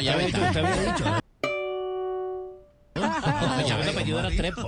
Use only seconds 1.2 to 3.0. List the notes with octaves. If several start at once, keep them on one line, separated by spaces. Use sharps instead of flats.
F#4 D5